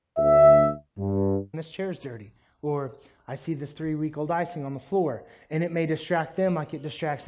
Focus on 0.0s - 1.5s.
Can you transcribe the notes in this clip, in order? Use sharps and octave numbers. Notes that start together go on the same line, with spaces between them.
D2 E5
G2